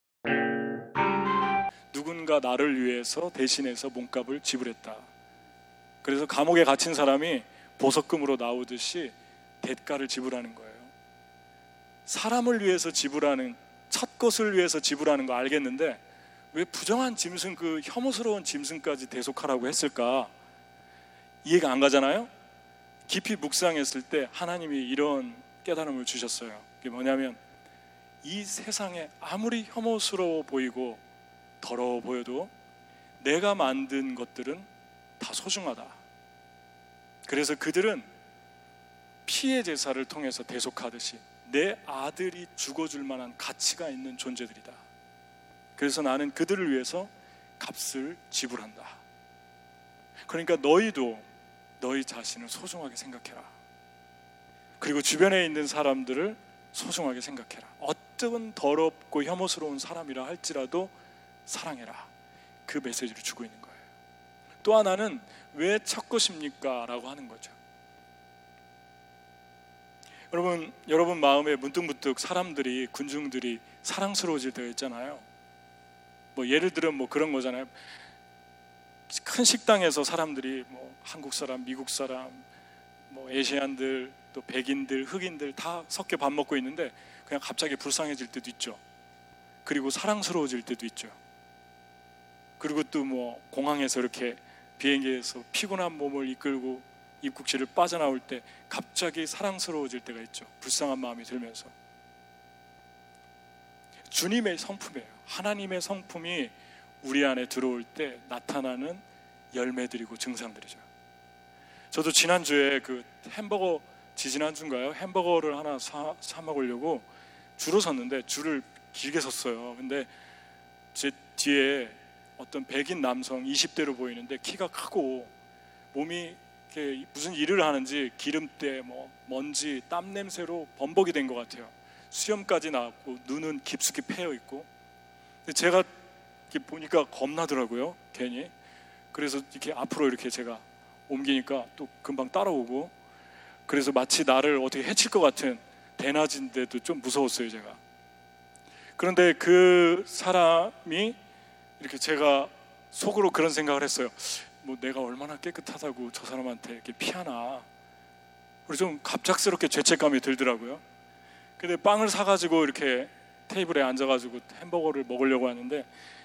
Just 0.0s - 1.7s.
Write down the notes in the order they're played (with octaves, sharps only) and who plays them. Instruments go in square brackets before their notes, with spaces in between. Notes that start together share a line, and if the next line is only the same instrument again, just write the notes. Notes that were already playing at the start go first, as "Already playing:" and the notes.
[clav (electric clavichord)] A#2 C#3 G5
[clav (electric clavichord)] C#2 G3 [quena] A#5
[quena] C6
G5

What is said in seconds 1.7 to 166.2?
누군가 나를 위해서 대신해서 몸값을 지불했다. 그래서 감옥에 갇힌 사람이 보석금으로 나오듯이 대가를 지불하는 거예요. 사람을 위해서 지불하는 첫 것을 위해서 지불하는 거 알겠는데 왜 부정한 짐승 그 혐오스러운 짐승까지 대속하라고 했을까? 이해가 안 가잖아요. 깊이 묵상했을 때 하나님이 이런 깨달음을 주셨어요. 그게 뭐냐면 이 세상에 아무리 혐오스러워 보이고 더러워 보여도 내가 만든 것들은 다 소중하다. 그래서 그들은 피해 제사를 통해서 대속하듯이 내 아들이 죽어줄 만한 가치가 있는 존재들이다. 그래서 나는 그들을 위해서 값을 지불한다. 그러니까 너희도 너희 자신을 소중하게 생각해라. 그리고 주변에 있는 사람들을 소중하게 생각해라. 어떤 더럽고 혐오스러운 사람이라 할지라도 사랑해라. 그 메시지를 주고 있는 거예요. 또 하나는 왜첫 것입니까? 라고 하는 거죠. 여러분, 여러분 마음에 문득문득 사람들이, 군중들이 사랑스러워질 때가 있잖아요. 뭐 예를 들면 뭐 그런 거잖아요. 큰 식당에서 사람들이 뭐 한국 사람, 미국 사람, 뭐 에시안들, 또 백인들, 흑인들 다 섞여 밥 먹고 있는데 그냥 갑자기 불쌍해질 때도 있죠. 그리고 사랑스러워질 때도 있죠. 그리고 또 뭐 공항에서 이렇게 비행기에서 피곤한 몸을 이끌고 입국실을 빠져나올 때 갑자기 사랑스러워질 때가 있죠. 불쌍한 마음이 들면서. 주님의 성품이에요. 하나님의 성품이 우리 안에 들어올 때 나타나는 열매들이고 증상들이죠. 저도 지난주에 그 햄버거 지지난주인가요? 햄버거를 하나 사, 사 먹으려고 줄을 섰는데 줄을 길게 섰어요. 근데 제 뒤에 어떤 백인 남성 20대로 보이는데 키가 크고 몸이 무슨 일을 하는지 기름때 뭐 먼지 땀 냄새로 범벅이 된 것 같아요. 수염까지 나왔고 눈은 깊숙이 패여 있고. 제가 이렇게 보니까 겁나더라고요 괜히. 그래서 이렇게 앞으로 이렇게 제가 옮기니까 또 금방 따라오고. 그래서 마치 나를 어떻게 해칠 것 같은 대낮인데도 좀 무서웠어요 제가. 그런데 그 사람이 이렇게 제가 속으로 그런 생각을 했어요 뭐 내가 얼마나 깨끗하다고 저 사람한테 이렇게 피하나 그래서 좀 갑작스럽게 죄책감이 들더라고요 근데 빵을 사가지고 이렇게 테이블에 앉아가지고 햄버거를 먹으려고 하는데